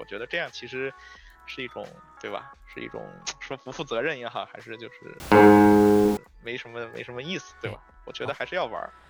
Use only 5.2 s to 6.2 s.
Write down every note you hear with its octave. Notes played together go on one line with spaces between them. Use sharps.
G#2